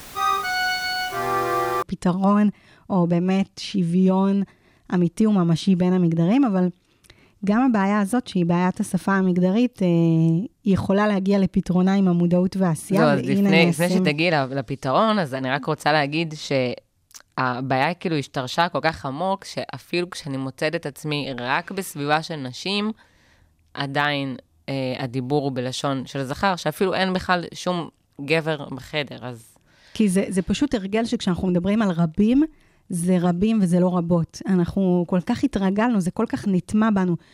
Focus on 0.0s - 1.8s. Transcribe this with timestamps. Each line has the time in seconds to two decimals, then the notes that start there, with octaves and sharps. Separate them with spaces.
0.16 G4 D#6
0.43 F#5 F#6
1.12 B2 F4 G4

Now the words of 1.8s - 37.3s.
פתרון, או באמת שוויון אמיתי וממשי בין המגדרים, אבל גם הבעיה הזאת, שהיא בעיית השפה המגדרית, אה, היא יכולה להגיע לפתרונה עם המודעות והעשייה, לא, אז לפני, לפני שתגיעי לפתרון, אז אני רק רוצה להגיד שהבעיה כאילו השתרשה כל כך עמוק, שאפילו כשאני מוצאת את עצמי רק בסביבה של נשים, עדיין אה, הדיבור הוא בלשון של זכר, שאפילו אין בכלל שום גבר בחדר, אז כי זה, זה פשוט הרגל שכשאנחנו מדברים על רבים, זה רבים וזה לא רבות. אנחנו כל כך התרגלנו, זה כל כך נטמע בנו,